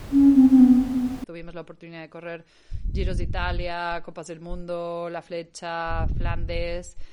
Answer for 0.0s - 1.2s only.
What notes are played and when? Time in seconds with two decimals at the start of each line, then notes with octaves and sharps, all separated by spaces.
0.12 C#4
0.35 C4
0.50 C4
0.59 B3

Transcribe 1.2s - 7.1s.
Tuvimos la oportunidad de correr Giros de Italia, Copas del Mundo, La Flecha, Flandes,